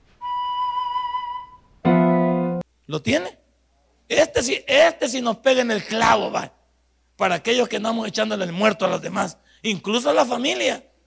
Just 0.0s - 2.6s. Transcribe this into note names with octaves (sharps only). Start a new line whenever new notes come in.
B5
F3 B3 F4 E5 F#5